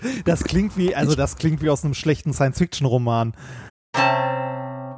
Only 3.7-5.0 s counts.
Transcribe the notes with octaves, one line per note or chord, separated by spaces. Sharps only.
C3 C4 C#4 A5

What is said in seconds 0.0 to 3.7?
Das klingt wie, also das klingt wie aus einem schlechten Science-Fiction-Roman.